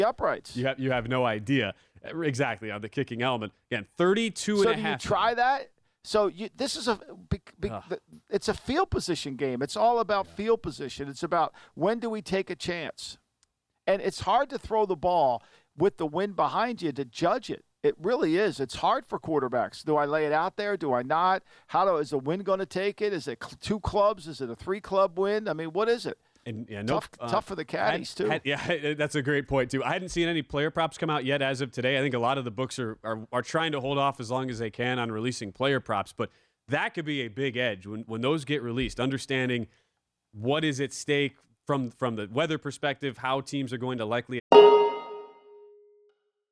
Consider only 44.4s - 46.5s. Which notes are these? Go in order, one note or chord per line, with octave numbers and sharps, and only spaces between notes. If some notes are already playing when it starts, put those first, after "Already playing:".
G#4 A#5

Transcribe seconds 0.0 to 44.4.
the uprights. you have you have no idea exactly on the kicking element. Again, 32 so and a do you try that? So you, this is a be, be, the- it's a field position game. It's all about field position. It's about when do we take a chance, and it's hard to throw the ball with the wind behind you to judge it. It really is. It's hard for quarterbacks. Do I lay it out there? Do I not? How do is the wind going to take it? Is it cl- two clubs? Is it a three club wind? I mean, what is it? And yeah, no, Tough- tough for the uh, caddies, too. yeah, that's a great point too. I hadn't seen any player props come out yet as of today. I think a lot of the books are, are are trying to hold off as long as they can on releasing player props, but that could be a big edge when when those get released. Understanding what is at stake from from the weather perspective, how teams are going to likely